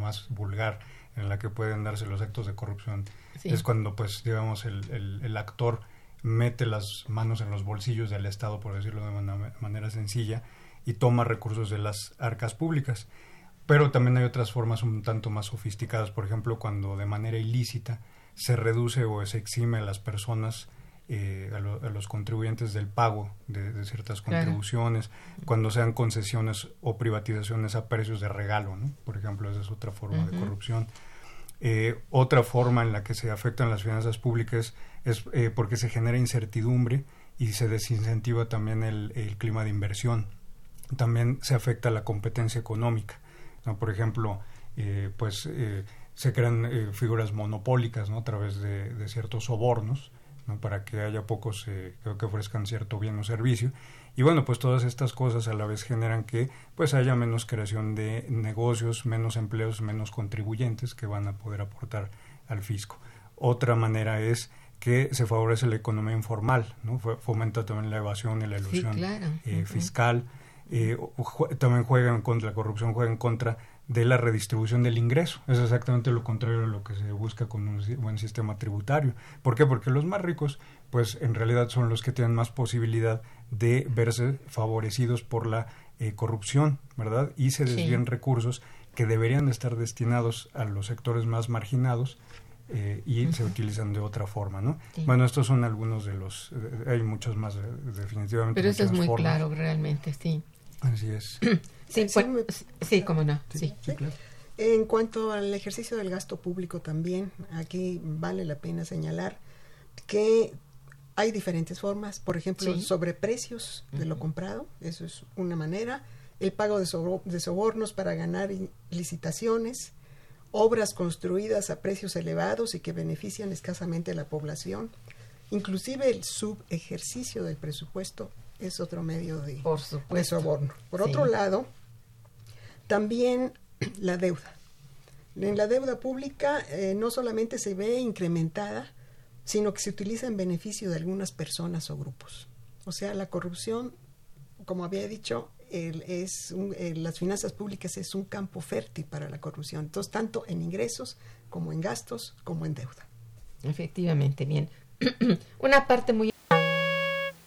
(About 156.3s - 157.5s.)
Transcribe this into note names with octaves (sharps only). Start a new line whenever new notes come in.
E3 C#5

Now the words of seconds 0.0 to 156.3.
más vulgar en la que pueden darse los actos de corrupción es cuando, pues, digamos, el, el, actor mete las manos en los bolsillos del Estado, por decirlo de una manera sencilla, y toma recursos de las arcas públicas. Pero también hay otras formas un tanto más sofisticadas, por ejemplo, cuando de manera ilícita se reduce o se exime a las personas, eh, a, los contribuyentes del pago de, ciertas contribuciones, cuando sean concesiones o privatizaciones a precios de regalo, ¿no? Por ejemplo, esa es otra forma de corrupción. Eh, otra forma en la que se afectan las finanzas públicas es eh, porque se genera incertidumbre y se desincentiva también el, clima de inversión. También se afecta la competencia económica. Por ejemplo, eh, pues se crean figuras monopólicas ¿no? a través de ciertos sobornos para que haya pocos eh, que ofrezcan cierto bien o servicio. Y bueno, pues todas estas cosas a la vez generan que pues haya menos creación de negocios, menos empleos, menos contribuyentes que van a poder aportar al fisco. Otra manera es que se favorece la economía informal, ¿no? fomenta también la evasión y la ilusión eh, fiscal, eh, también juegan contra la corrupción, juega en contra de la redistribución del ingreso. Es exactamente lo contrario a lo que se busca con un buen sistema tributario. ¿Por qué? Porque los más ricos, pues en realidad son los que tienen más posibilidad de verse favorecidos por la eh, corrupción, ¿verdad? Y se desvían recursos que deberían estar destinados a los sectores más marginados eh, y se utilizan de otra forma, ¿no? Sí. Bueno, estos son algunos de los, eh, hay muchos más eh, definitivamente. Pero eso es muy formas. claro, realmente, sí. Así es. Sí, Sí, pues, sí, cómo no, sí. Sí. En cuanto al ejercicio del gasto público también, aquí vale la pena señalar que hay diferentes formas, por ejemplo, Sí. sobreprecios de lo comprado, eso es una manera, el pago de, de sobornos para ganar licitaciones, obras construidas a precios elevados y que benefician escasamente a la población, inclusive el subejercicio del presupuesto es otro medio de, Por de soborno. Por Sí. otro lado, también la deuda. En la deuda pública eh, no solamente se ve incrementada, sino que se utiliza en beneficio de algunas personas o grupos. O sea, la corrupción, como había dicho, el- es un- las finanzas públicas es un campo fértil para la corrupción. Entonces, tanto en ingresos como en gastos como en deuda. Efectivamente, bien. Una parte muy